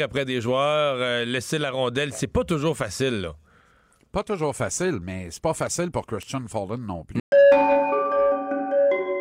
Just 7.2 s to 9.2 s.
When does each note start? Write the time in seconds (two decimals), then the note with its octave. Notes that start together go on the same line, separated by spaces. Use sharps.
7.32 C#5
7.52 C#4 A5
7.72 C#4
7.92 G#4
8.12 C#5
8.32 C#4
8.51 C#4
8.71 C#5
8.91 F#4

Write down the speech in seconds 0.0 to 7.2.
après des joueurs, euh, laisser la rondelle, c'est pas toujours facile, là. Pas toujours facile, mais c'est pas facile pour Christian Fallen non plus.